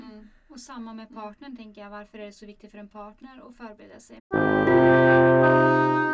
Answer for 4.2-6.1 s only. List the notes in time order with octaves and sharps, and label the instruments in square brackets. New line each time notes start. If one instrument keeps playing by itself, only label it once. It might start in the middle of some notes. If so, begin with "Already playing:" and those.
[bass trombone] G#1 [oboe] G4
[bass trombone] C3 [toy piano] F4
[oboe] D#4